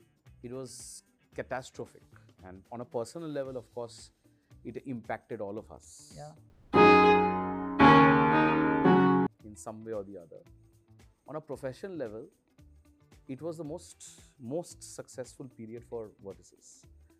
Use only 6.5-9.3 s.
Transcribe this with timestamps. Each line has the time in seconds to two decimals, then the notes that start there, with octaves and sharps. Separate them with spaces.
6.74 F#2 F#3 D#4 G#4
7.80 D#2 C#3 A#3 C#4
8.33 D#4
8.84 C#3 F#3 C#4 F#4